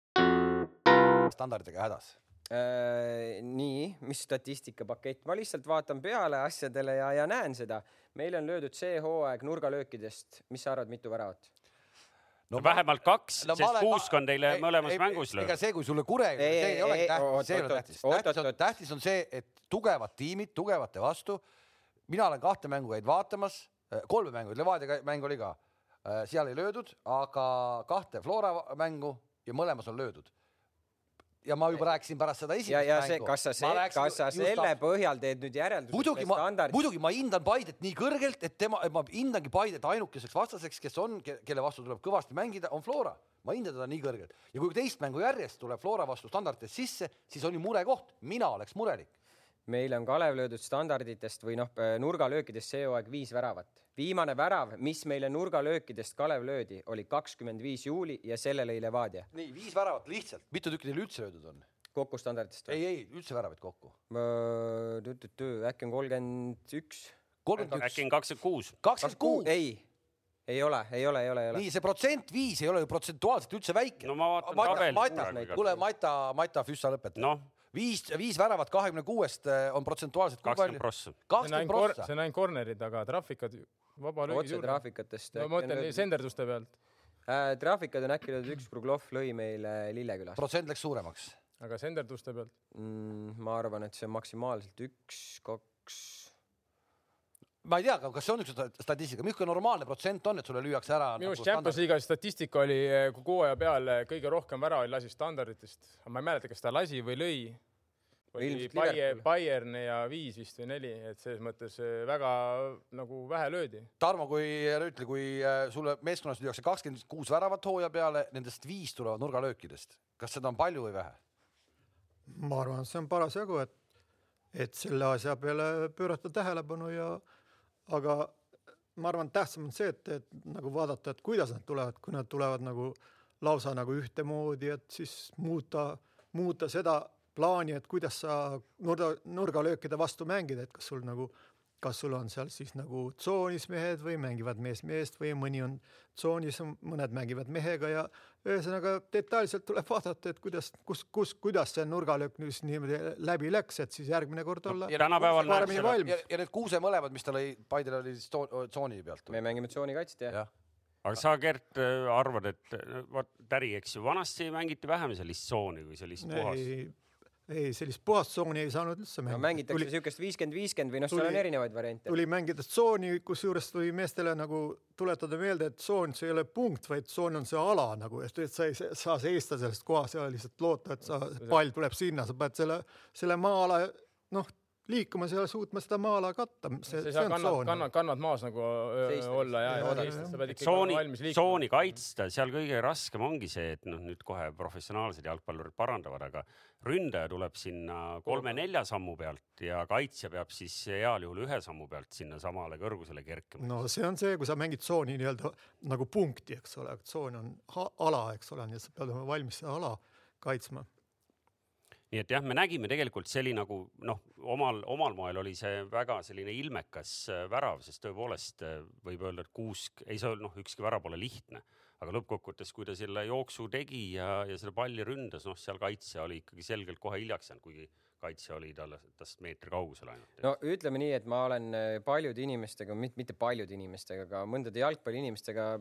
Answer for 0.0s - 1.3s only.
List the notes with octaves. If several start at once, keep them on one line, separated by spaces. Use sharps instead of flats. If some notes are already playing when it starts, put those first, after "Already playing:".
F2 F#4
C2 F4 B4 A#5